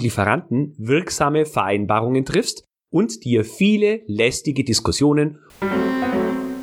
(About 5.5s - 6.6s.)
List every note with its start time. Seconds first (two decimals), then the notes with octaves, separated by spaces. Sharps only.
5.62 G3
5.70 F#3 A3 C4
6.02 B3
6.12 F#3 A3